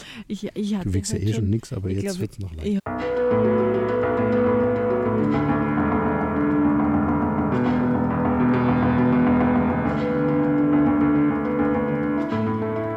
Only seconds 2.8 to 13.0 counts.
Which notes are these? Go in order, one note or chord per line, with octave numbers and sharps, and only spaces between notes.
B1
B3
B3
A2
F#3
F#3
F#3
B3
B1
A2
B3
A2
A2
B3
F#3
A2
D3
D2
D2
D3
E1
E1
E1
E1
D3
D3
D2
E1
E1
E1
E1
E1
B2
E1
B2
E1
E2
E1
B2
B2
E1
E1
B2
B2
E1
E1
E1
E1
D2
B3
D3
D3
D3
D3
D2
D2
D2
D3
D2
B3
D2
D2
D3
D3
E4
A2
A2
A3
E4